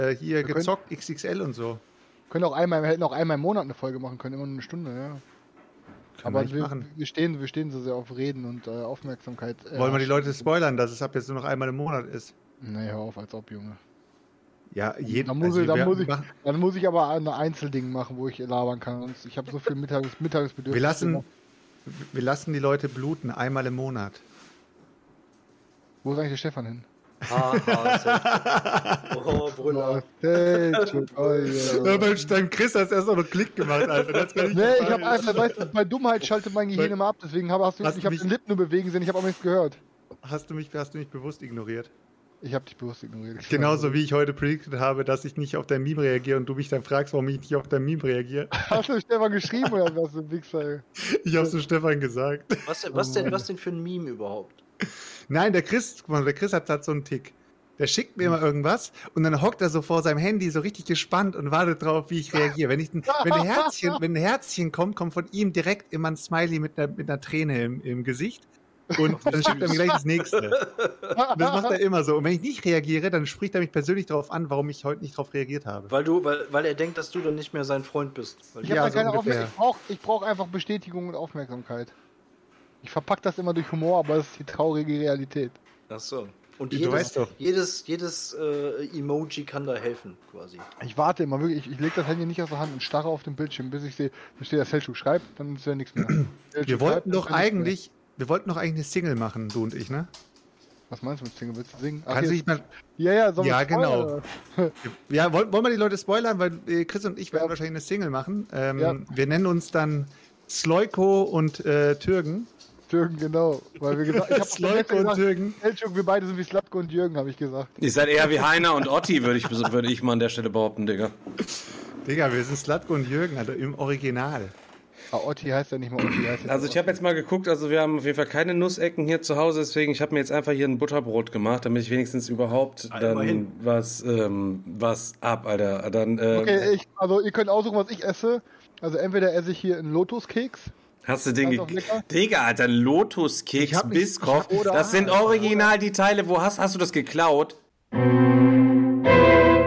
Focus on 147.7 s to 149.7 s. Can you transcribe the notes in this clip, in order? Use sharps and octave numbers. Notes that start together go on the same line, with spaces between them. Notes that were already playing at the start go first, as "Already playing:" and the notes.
B2 C4
E2 A#2 E4 B4 C5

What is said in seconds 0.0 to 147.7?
Äh, hier können- gezockt, XXL und so. Können auch einmal, wir hätten auch einmal im Monat eine Folge machen können, immer nur eine Stunde, ja. Können Aber wir, machen. wir, stehen, wir stehen so sehr auf Reden und äh, Aufmerksamkeit. Äh, Wollen wir die Leute spoilern, dass es ab jetzt nur noch einmal im Monat ist? Nee, hör auf, als ob, Junge. Ja, jeden Dann muss, also ich, dann, muss ich, dann muss ich aber ein Einzelding machen, wo ich labern kann. Sonst, ich habe so viel Mittages, Mittagesbedürfnis. wir lassen, wir lassen die Leute bluten, einmal im Monat. Wo ist eigentlich der Stefan hin? Oh, Brüller. Selchuk, oh, ja. Ja, beim, Chris hast du erst noch einen Klick gemacht, Alter. Das kann ich Nee, nicht ich habe sagen. einfach, weißt du, bei Dummheit schaltet mein Gehirn immer ab, deswegen habe, hast du, Hast ich du habe mich- den Lippen nur bewegen sehen, ich habe auch nichts gehört. hast, du mich, hast du mich bewusst ignoriert. Ich habe dich bewusst ignoriert. Genauso wie ich heute predicted habe, dass ich nicht auf dein Meme reagiere und du mich dann fragst, warum ich nicht auf dein Meme reagiere. Hast du Stefan geschrieben oder was, du Wichser? Ich hab's zu Stefan gesagt. Was, denn- was, denn, was denn für ein Meme überhaupt? Nein, der Chris, guck mal, der Chris hat, hat so einen Tick. Der schickt mir immer irgendwas und dann hockt er so vor seinem Handy so richtig gespannt und wartet drauf, wie ich reagiere. Wenn ich, ein- wenn ein Herzchen, wenn ein Herzchen kommt, kommt von ihm direkt immer ein Smiley mit einer, mit einer Träne im, im Gesicht. Und dann schickt er mir gleich das nächste. Und das macht er immer so. Und wenn ich nicht reagiere, dann spricht er mich persönlich darauf an, warum ich heute nicht darauf reagiert habe. Weil du, weil, weil er denkt, dass du dann nicht mehr sein Freund bist. Weil Ich Ja, habe so da keine ungefähr. Aufmerksamkeit. Ich brauche ich brauch einfach Bestätigung und Aufmerksamkeit. Ich verpack das immer durch Humor, aber das ist die traurige Realität. Ach so. Und Du jedes, weißt doch. jedes, jedes äh, Emoji kann da helfen, quasi. Ich warte immer wirklich, ich, ich lege das Handy nicht aus der Hand und starre auf den Bildschirm, bis ich sehe, da steht, dass Selchuk schreibt, dann ist ja nichts mehr. Selchuk Wir schreibt, wollten doch eigentlich, wir wollten doch eigentlich eine Single machen, du und ich, ne? Was meinst du mit Single? Willst du singen? Ach, Kannst du dich mal, ja, ja, sollen Ja, genau. ja, wollen, wollen wir die Leute spoilern, weil äh, Chris und ich werden Ja. wahrscheinlich eine Single machen. Ähm, Ja. Wir nennen uns dann Sloiko und äh, Türgen. Türken, genau. Weil wir gesagt, ich habe Slotko und Türken. Selchuk, wir beide sind wie Slatko und Jürgen, habe ich gesagt. Ihr seid eher wie Heiner und Otti, würde ich, würde ich mal an der Stelle behaupten, Digga. Digga, wir sind Slatko und Jürgen, Alter, im Original. Ah, Otti heißt ja nicht mehr Otti. Heißt Also ich habe jetzt mal geguckt, also wir haben auf jeden Fall keine Nussecken hier zu Hause, deswegen ich habe mir jetzt einfach hier ein Butterbrot gemacht, damit ich wenigstens überhaupt dann immerhin. was ähm, was ab, Alter. Dann äh, Okay, ich, also ihr könnt aussuchen, was ich esse. Also entweder esse ich hier einen Lotuskeks. Hast du den Ganz auch ge- lecker. Digga, Alter, Lotuskeks, oder- das sind original die Teile, wo hast hast du das geklaut,